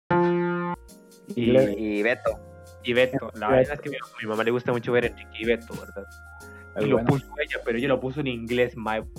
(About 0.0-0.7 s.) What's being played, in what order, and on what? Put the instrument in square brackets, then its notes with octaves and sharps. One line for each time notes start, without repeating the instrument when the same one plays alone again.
[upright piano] F3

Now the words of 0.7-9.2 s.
y. Y Beto, y Beto. La verdad es que mi, mi mamá le gusta mucho ver Enrique y Beto, ¿verdad? Y lo bueno. puso ella, pero ella lo puso en inglés, my